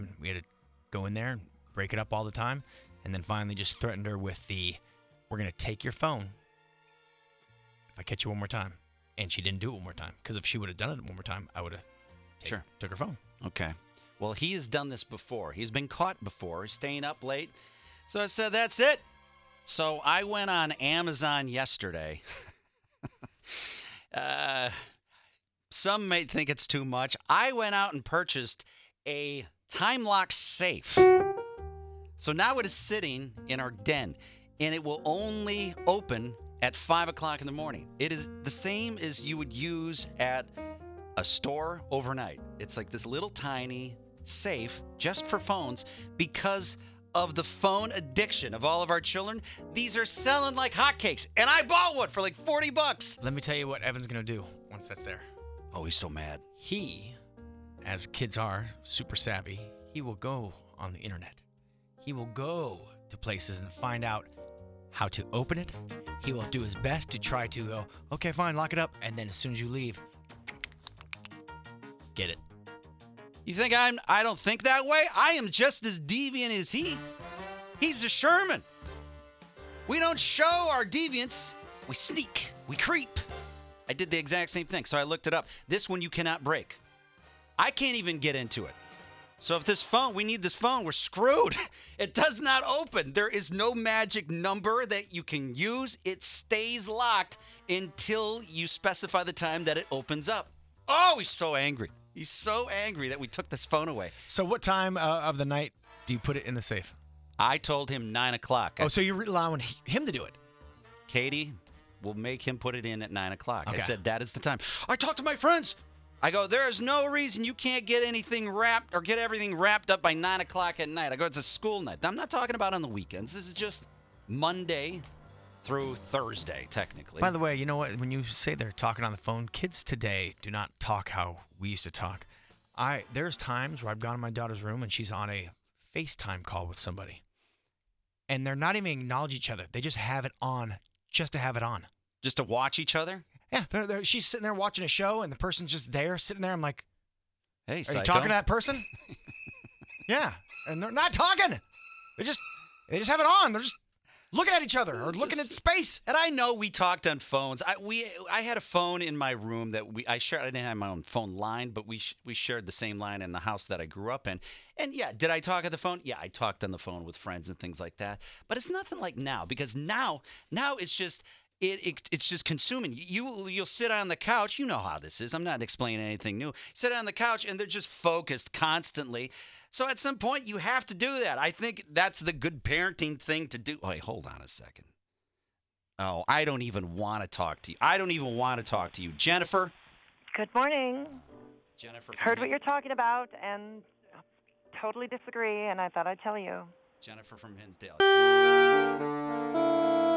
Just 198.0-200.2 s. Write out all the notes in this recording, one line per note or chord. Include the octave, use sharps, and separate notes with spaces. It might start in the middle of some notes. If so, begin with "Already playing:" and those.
Already playing: G4
A#2
A#3
D3
D3
A#3
D3 E4
A#3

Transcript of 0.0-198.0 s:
and We had to go in there and break it up all the time, and then finally just threatened her with the, "We're gonna take your phone if I catch you one more time." And she didn't do it one more time because if she would have done it one more time, I would have Sure. took her phone. Okay. Well, he has done this before. He's been caught before, staying up late. So I said, that's it. So I went on Amazon yesterday. uh, some may think it's too much. I went out and purchased a time lock safe. So now it is sitting in our den, and it will only open at 5 o'clock in the morning. It is the same as you would use at a store overnight. It's like this little tiny safe just for phones because of the phone addiction of all of our children. These are selling like hotcakes, and I bought one for like 40 bucks. Let me tell you what Evan's gonna do once that's there. Oh, he's so mad. He, as kids are, super savvy, he will go on the internet. He will go to places and find out how to open it. He will do his best to try to go, okay, fine, lock it up. And then as soon as you leave, get it. You think I'm I don't think that way? I am just as deviant as he. He's a Sherman. We don't show our deviance. We sneak. We creep. I did the exact same thing. So I looked it up. This one you cannot break. I can't even get into it. So if this phone, we need this phone, we're screwed. It does not open. There is no magic number that you can use. It stays locked until you specify the time that it opens up. Oh, he's so angry. He's so angry that we took this phone away. So, what time uh, of the night do you put it in the safe? I told him nine o'clock. Oh, so you're allowing him to do it? Katie will make him put it in at nine o'clock. I said that is the time. I talked to my friends. I go, there is no reason you can't get anything wrapped or get everything wrapped up by nine o'clock at night. I go, it's a school night. I'm not talking about on the weekends. This is just Monday through Thursday, technically. By the way, you know what? When you say they're talking on the phone, kids today do not talk how we used to talk. I there's times where I've gone in my daughter's room and she's on a FaceTime call with somebody, and they're not even acknowledge each other. They just have it on just to have it on. just to watch each other. Yeah, they're, they're, she's sitting there watching a show, and the person's just there, sitting there. I'm like, Hey, are psycho. you talking to that person? yeah, and they're not talking. They just they just have it on. They're just looking at each other or looking at space. And I know we talked on phones. I we I had a phone in my room that we I shared. I didn't have my own phone line, but we sh- we shared the same line in the house that I grew up in. And yeah, did I talk on the phone? Yeah, I talked on the phone with friends and things like that. But it's nothing like now because now now it's just. It, it, it's just consuming. You you'll sit on the couch. You know how this is. I'm not explaining anything new. Sit on the couch and they're just focused constantly. So at some point you have to do that. I think that's the good parenting thing to do. Wait, hold on a second. Oh, I don't even want to talk to you. I don't even want to talk to you. Jennifer? Good morning. Jennifer Heard what you're talking about and totally disagree, and I thought I'd tell you. Jennifer from Hinsdale.